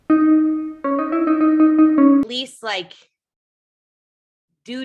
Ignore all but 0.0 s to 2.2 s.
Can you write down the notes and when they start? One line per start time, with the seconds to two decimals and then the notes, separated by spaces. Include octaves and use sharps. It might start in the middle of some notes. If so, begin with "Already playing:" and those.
0.10 D#4
0.84 C#4
0.99 D#4
1.12 E4
1.27 D#4
1.41 D#4
1.60 D#4
1.79 D#4
1.98 C#4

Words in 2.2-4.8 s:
least like due